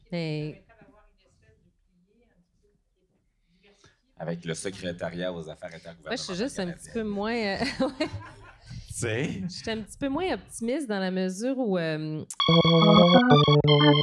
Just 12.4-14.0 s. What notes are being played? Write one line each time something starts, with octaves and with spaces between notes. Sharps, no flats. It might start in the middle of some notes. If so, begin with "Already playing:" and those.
Already playing: C#6
E3
E3
G#3
F3
B3
D3 D6
D3 C#6
D3 C6
D4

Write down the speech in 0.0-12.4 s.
Mais Avec le secrétariat aux affaires moi, je intergouvernementales. suis juste un petit peu moins. euh, ouais. Je suis un petit peu moins optimiste dans la mesure où euh,